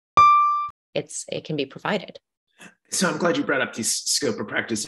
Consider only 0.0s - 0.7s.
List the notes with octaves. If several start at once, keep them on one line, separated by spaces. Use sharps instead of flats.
D6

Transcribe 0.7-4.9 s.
it's it can be provided so I'm glad you brought up these scope of practice